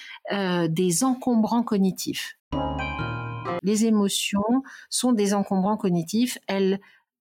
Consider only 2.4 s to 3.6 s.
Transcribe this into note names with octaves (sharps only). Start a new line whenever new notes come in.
D2 C4 C#4 D#4 B5
G5 C6 D#7
A#2 D#3 F6
F3 C4 G4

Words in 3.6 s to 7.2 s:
Les émotions sont des encombrants cognitifs. Elles,